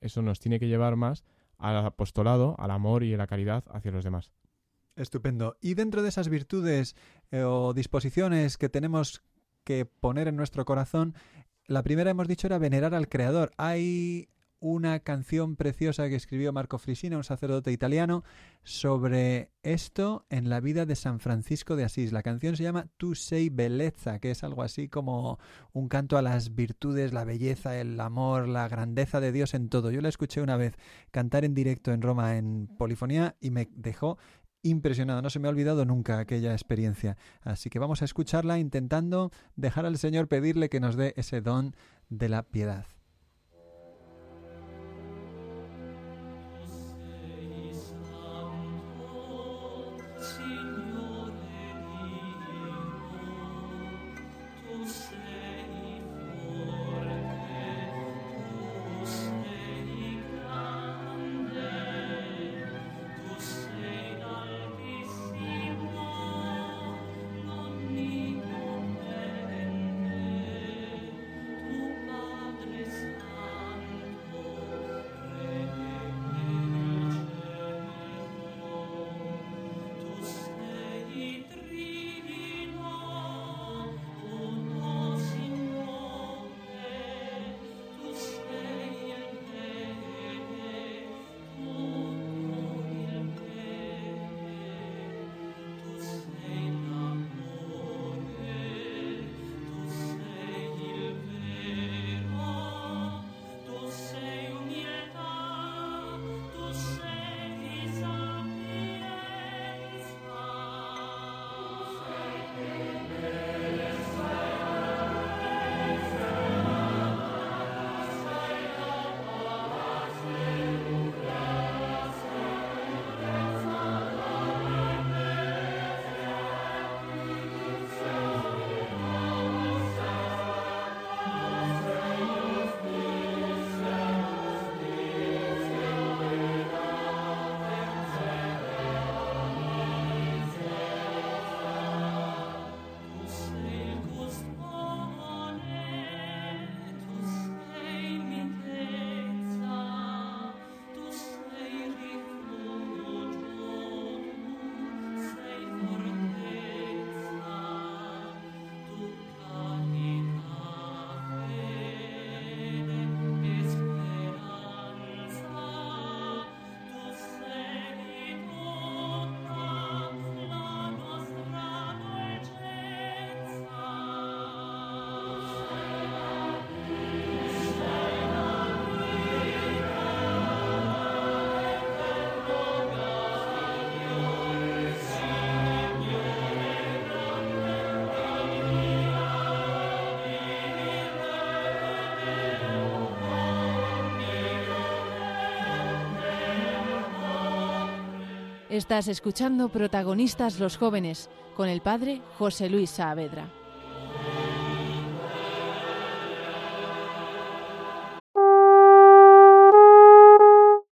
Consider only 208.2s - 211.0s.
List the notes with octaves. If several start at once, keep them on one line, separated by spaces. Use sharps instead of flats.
G4
G#4
G#4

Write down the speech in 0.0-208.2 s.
eso nos tiene que llevar más al apostolado, al amor y a la caridad hacia los demás. Estupendo. Y dentro de esas virtudes eh, o disposiciones que tenemos que poner en nuestro corazón, la primera hemos dicho era venerar al Creador. Hay una canción preciosa que escribió Marco Frisina, un sacerdote italiano, sobre esto en la vida de San Francisco de Asís. La canción se llama Tu sei bellezza, que es algo así como un canto a las virtudes, la belleza, el amor, la grandeza de Dios en todo. Yo la escuché una vez cantar en directo en Roma en polifonía y me dejó impresionado, no se me ha olvidado nunca aquella experiencia. Así que vamos a escucharla intentando dejar al Señor pedirle que nos dé ese don de la piedad. Estás escuchando Protagonistas los jóvenes con el padre José Luis Saavedra.